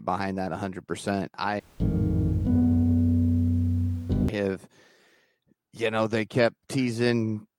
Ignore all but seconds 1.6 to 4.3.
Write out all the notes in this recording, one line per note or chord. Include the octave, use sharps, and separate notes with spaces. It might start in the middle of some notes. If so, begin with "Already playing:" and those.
A1 F2 G#2 D#3
F#2 B3
F#1 G2 B2